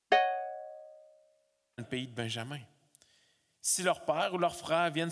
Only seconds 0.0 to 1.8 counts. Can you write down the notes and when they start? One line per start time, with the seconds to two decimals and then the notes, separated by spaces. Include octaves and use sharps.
0.12 C#5 D#5 F#5